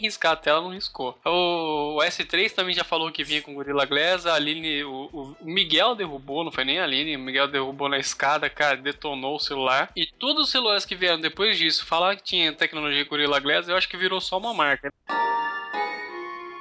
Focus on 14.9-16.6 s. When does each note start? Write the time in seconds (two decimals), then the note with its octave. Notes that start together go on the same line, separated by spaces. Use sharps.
15.09 G4 A#4 A#5 F6 A6
15.73 G#4 B4 A#6 C#7
16.09 F4 C#6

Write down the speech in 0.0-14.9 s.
riscar a tela, não riscou. O, o S3 também já falou que vinha com Gorilla Glass, a Aline, o, o Miguel derrubou, não foi nem a Aline, o Miguel derrubou na escada, cara, detonou o celular. E todos os celulares que vieram depois disso, falar que tinha tecnologia Gorilla Glass, eu acho que virou só uma marca.